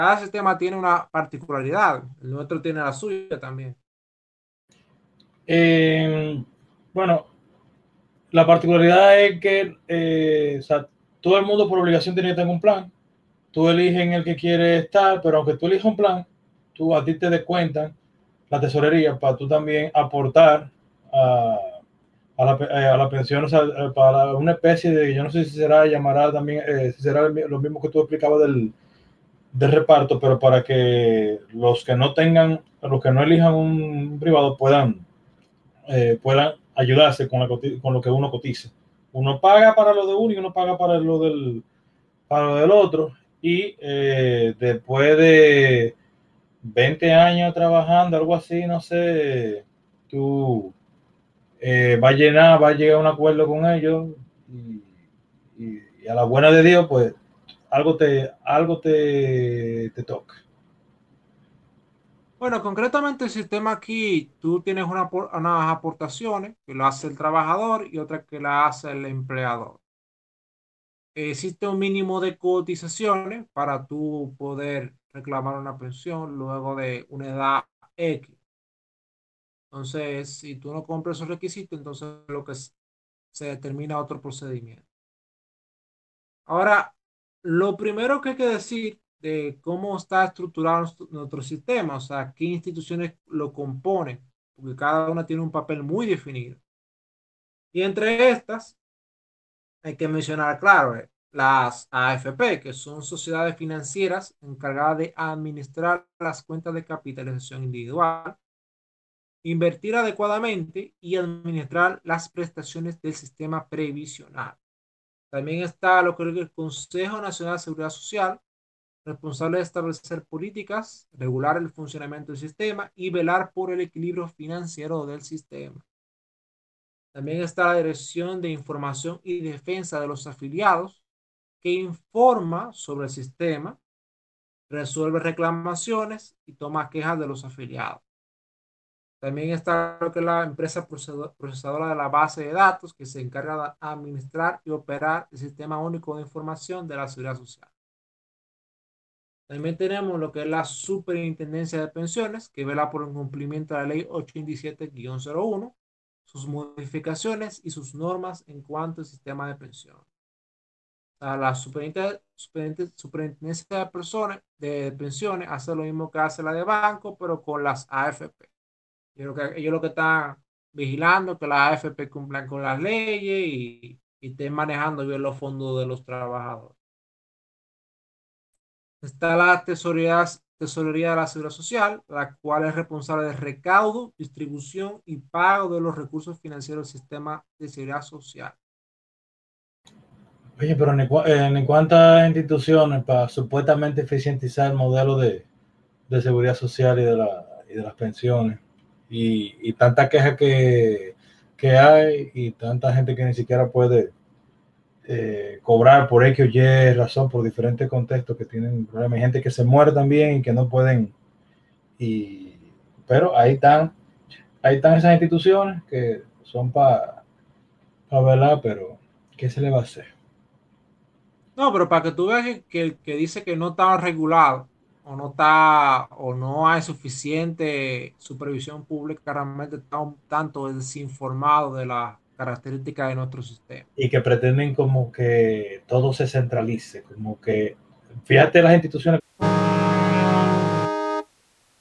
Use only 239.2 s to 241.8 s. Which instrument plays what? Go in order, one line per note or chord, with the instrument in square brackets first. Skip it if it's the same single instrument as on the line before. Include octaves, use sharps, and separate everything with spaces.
[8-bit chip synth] A2 D#3 E3 [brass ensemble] F#3 [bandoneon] D#4 G#4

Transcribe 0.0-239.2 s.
cada sistema tiene una particularidad, el nuestro tiene la suya también. Eh, bueno, la particularidad es que eh, todo el mundo por obligación tiene que tener un plan. Tú eliges en el que quieres estar, pero aunque tú elijas un plan, tú a ti te descuentan la tesorería para tú también aportar a, a, la, eh, a la, pensión, o sea, para una especie de, yo no sé si será, llamará también, eh, si será lo mismo que tú explicabas del, de reparto, pero para que los que no tengan, los que no elijan un privado puedan, eh, puedan ayudarse con, con lo que uno cotiza. Uno paga para lo de uno y uno paga para lo del, para lo del otro. Y eh, después de 20 años trabajando, algo así, no sé, tú eh, vas a llenar, va a llegar a un acuerdo con ellos y, a la buena de Dios, pues algo te, algo te, te toca. Bueno, concretamente el sistema aquí, tú tienes una, unas aportaciones que lo hace el trabajador y otra que la hace el empleador. Existe un mínimo de cotizaciones para tú poder reclamar una pensión luego de una edad X. Entonces, si tú no compras esos requisitos, entonces lo que se determina otro procedimiento. Ahora, lo primero que hay que decir de cómo está estructurado nuestro, sistema, o sea, qué instituciones lo componen, porque cada una tiene un papel muy definido. Y entre estas, hay que mencionar, claro, eh, las AFP, que son sociedades financieras encargadas de administrar las cuentas de capitalización individual, invertir adecuadamente y administrar las prestaciones del sistema previsional. También está lo que es el Consejo Nacional de Seguridad Social, responsable de establecer políticas, regular el funcionamiento del sistema y velar por el equilibrio financiero del sistema. También está la Dirección de Información y Defensa de los Afiliados, que informa sobre el sistema, resuelve reclamaciones y toma quejas de los afiliados. También está lo que es la empresa procesadora de la base de datos, que se encarga de administrar y operar el sistema único de información de la seguridad social. También tenemos lo que es la Superintendencia de Pensiones, que vela por el cumplimiento de la Ley 827-01, sus modificaciones y sus normas en cuanto al sistema de pensiones. la Superintendencia de, personas, de Pensiones hace lo mismo que hace la de banco, pero con las AFP. Yo que ellos lo que están vigilando que las AFP cumplan con las leyes y, y estén manejando bien los fondos de los trabajadores. Está la tesorería, tesorería de la Seguridad Social, la cual es responsable de recaudo, distribución y pago de los recursos financieros del sistema de seguridad social. Oye, pero ¿en, cuántas instituciones para supuestamente eficientizar el modelo de, seguridad social y de, de las pensiones? Y, y tanta queja que, que hay y tanta gente que ni siquiera puede eh, cobrar por X o Y razón, por diferentes contextos que tienen problemas. Hay gente que se muere también y que no pueden. Y, pero ahí están, ahí están esas instituciones que son para para velar, pero ¿qué se le va a hacer? No, pero para que tú veas que el que dice que no está regulado o no está o no hay suficiente supervisión pública, realmente está un tanto desinformado de la características de nuestro sistema. Y que pretenden como que todo se centralice, como que, fíjate las instituciones